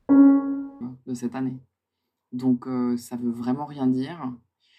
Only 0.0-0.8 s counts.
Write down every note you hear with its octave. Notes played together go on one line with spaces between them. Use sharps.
C#4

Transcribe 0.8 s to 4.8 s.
vois, de cette année. Donc ça veut vraiment rien dire.